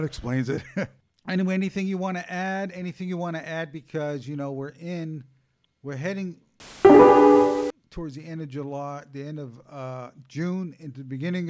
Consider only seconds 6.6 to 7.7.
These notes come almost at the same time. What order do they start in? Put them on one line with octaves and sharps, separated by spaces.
G4 D4 G#4 B4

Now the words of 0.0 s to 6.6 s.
explains it. anyway, anything you want to add? Anything you want to add? Because you know we're in, we're heading